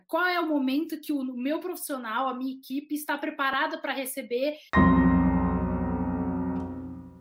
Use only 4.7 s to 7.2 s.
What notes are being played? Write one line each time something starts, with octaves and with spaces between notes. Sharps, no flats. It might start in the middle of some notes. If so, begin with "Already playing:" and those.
B1 F2 C6 A#6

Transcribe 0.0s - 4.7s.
Qual é o momento que o meu profissional, a minha equipe, está preparada para receber